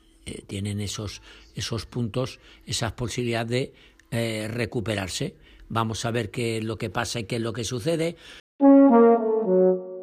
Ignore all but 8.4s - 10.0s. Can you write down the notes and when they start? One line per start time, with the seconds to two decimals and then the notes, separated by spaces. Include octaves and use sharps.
8.61 C#4
8.90 A#3
9.17 A3
9.45 F#3